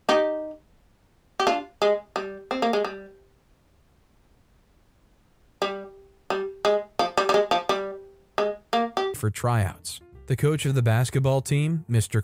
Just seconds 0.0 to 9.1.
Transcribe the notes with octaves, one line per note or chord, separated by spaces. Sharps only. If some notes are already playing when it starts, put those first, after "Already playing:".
D#4 G4
G4
D4 F4
G#3
G3
C4
A#3
G#3
G3
G3
G3
G#3
F3
G3
G3
G#3
F3
G3
G#3
A#3
G4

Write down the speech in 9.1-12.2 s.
for tryouts. The coach of the basketball team, Mr.